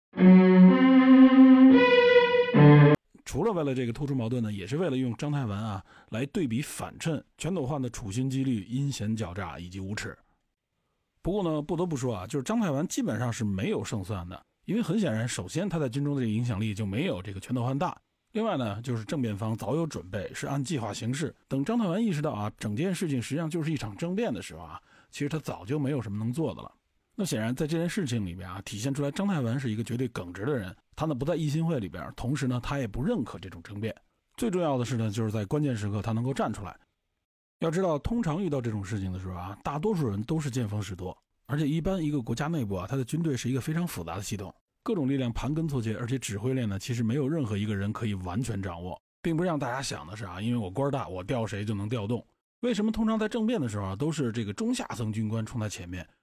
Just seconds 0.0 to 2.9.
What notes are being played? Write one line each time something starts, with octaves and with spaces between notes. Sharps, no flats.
F#3
C4
B4
D3